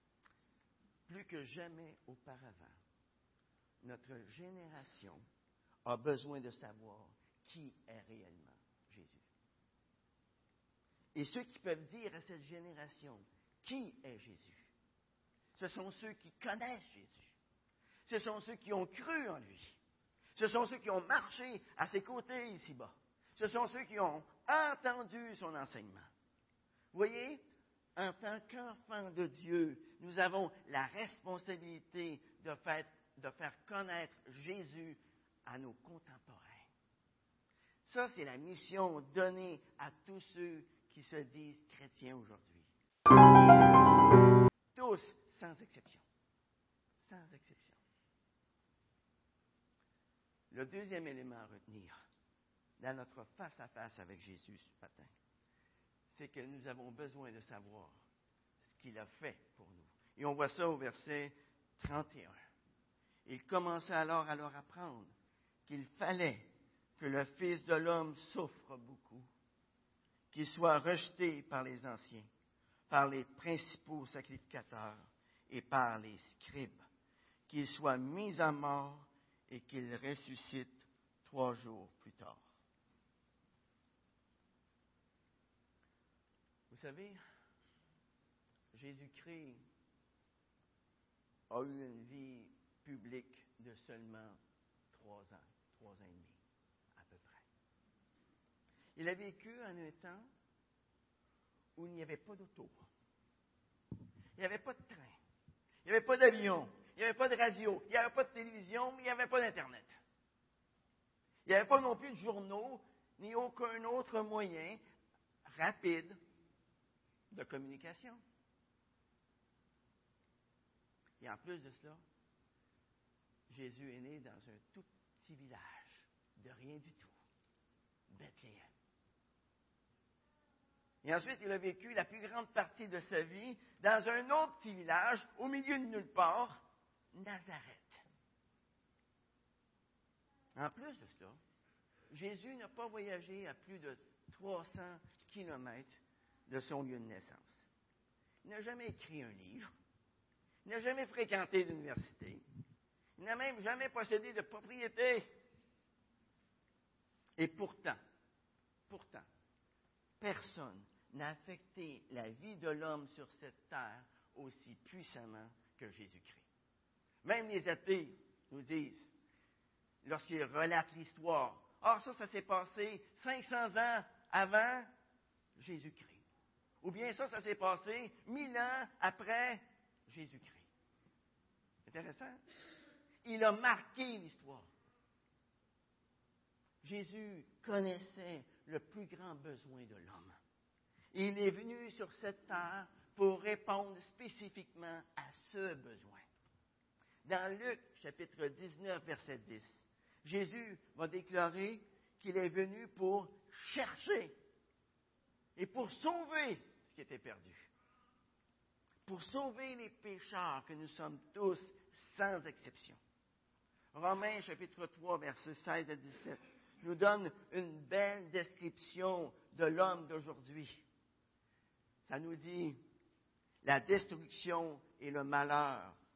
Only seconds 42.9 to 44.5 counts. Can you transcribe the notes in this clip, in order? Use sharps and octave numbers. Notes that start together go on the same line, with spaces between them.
D6
C3 G3 C6
G#5
B5
G5
F5
G5
C6
B5
B5
B2 G3